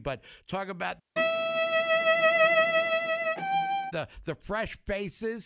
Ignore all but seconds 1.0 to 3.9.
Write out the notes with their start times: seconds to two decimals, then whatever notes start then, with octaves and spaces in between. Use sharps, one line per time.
1.17 E5
3.39 G5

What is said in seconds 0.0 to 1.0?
But talk about